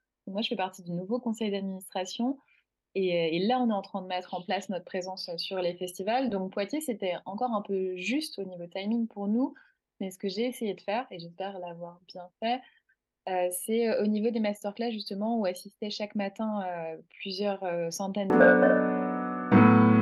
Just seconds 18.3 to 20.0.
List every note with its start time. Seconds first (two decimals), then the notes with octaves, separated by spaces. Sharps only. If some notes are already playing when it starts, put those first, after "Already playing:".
Already playing: F#3 B3 D4 F#4 A4
18.40 C5 D5
18.62 C#5 D#5
19.52 A2 F#3 B3